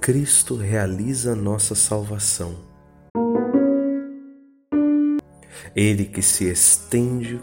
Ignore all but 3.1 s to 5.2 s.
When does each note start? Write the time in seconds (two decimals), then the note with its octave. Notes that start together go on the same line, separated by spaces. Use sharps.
3.15 A#3
3.35 B3
3.53 C#4
4.72 D4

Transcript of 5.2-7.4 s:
Ele que se estende